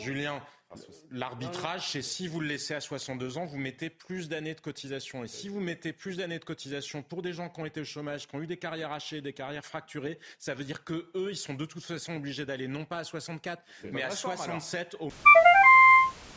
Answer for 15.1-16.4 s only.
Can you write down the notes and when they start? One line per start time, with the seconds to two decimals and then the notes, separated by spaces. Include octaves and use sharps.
15.26 D6
15.35 E5
15.45 F5
15.54 G5
15.63 C6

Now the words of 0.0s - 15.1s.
Julien, l'arbitrage, c'est si vous le laissez à 62 ans, vous mettez plus d'années de cotisation. Et si vous mettez plus d'années de cotisation pour des gens qui ont été au chômage, qui ont eu des carrières hachées, des carrières fracturées, ça veut dire que eux, ils sont de toute façon obligés d'aller non pas à 64, mais à 67 au